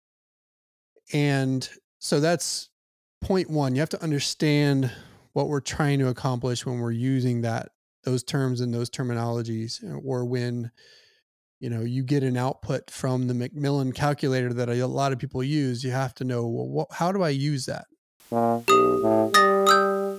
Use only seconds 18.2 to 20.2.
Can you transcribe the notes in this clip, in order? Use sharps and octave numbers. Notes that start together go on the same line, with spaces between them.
A#2
B1 G4 D#6
A2
G3 D#6 A6 A#6
D#6 E6 G6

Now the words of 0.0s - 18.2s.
And so that's point one. You have to understand what we're trying to accomplish when we're using that those terms and those terminologies uh, or when you know you get an output from the McMillan calculator that a lot of people use you have to know well what, how do I use that?